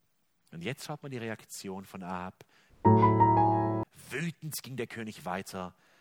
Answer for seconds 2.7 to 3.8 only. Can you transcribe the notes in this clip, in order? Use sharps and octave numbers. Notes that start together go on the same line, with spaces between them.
A2 F#3 A3 A#5
B5
A#5
G#5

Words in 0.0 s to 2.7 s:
Und jetzt hat man die Reaktion von Ahab.